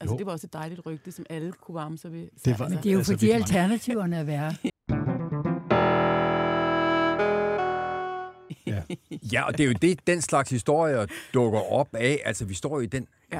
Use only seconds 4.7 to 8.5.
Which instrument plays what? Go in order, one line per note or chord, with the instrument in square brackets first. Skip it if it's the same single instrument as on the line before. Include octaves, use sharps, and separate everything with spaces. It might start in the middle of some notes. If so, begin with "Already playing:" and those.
[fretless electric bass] C2 A2 D3
B2 E3 F#3 C4
E3
D3
E3 F3 A#3 C4
[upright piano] E1 [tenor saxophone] E4
[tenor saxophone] G#3
F#4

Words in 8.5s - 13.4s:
Ja. Ja, og det er jo det, den slags historier dukker op af. Altså, vi står jo i den Ja.